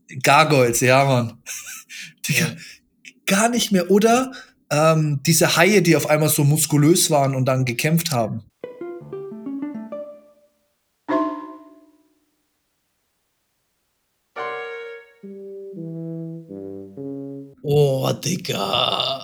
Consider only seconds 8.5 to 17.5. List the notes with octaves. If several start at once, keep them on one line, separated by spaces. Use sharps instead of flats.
B4
F4
D2
G4
A3
C#4
D4
A3
D5
D4 D#4 F#4 C5 E5 C6
A#4 C#5 D5 F#5 C6
G3
E3
G2
C#3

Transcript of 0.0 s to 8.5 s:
Gargoyles, ja, Mann. Digga, ja. gar nicht mehr. Oder ähm, diese Haie, die auf einmal so muskulös waren und dann gekämpft haben.